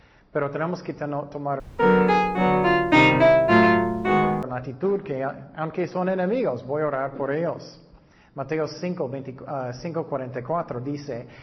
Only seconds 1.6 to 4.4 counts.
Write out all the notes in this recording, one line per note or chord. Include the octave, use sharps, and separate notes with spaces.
D3 F#3 B3 A#4
G#4
D3 F#3 B3 F#4
F4
C3 D#3 G3 D#4
E4
A2 F#3 A3 F4
D#3 G#3 B3 F#4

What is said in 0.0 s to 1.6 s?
Pero tenemos que tomar